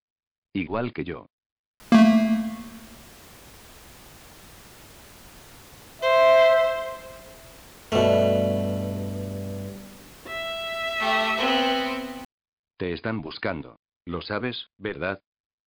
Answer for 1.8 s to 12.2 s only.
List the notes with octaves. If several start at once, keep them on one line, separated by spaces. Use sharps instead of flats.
A3 A#3
C5 E5
G2 B2 A3
E5
A3 G4
B3 C4